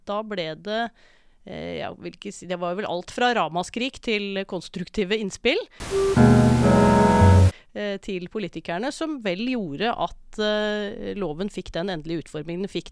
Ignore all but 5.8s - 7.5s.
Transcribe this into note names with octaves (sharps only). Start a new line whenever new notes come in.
G4
D#2 B2 G#3
E2 F#3 G#3
F#2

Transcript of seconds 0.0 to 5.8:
Da ble det ja, si, det var vel alt fra ramaskrik til konstruktive innspill